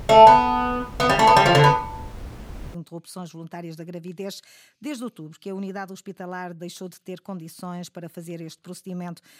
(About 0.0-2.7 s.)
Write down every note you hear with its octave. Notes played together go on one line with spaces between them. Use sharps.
A3
B3
B3
G3
A3
B3
G3
F3
D3
B3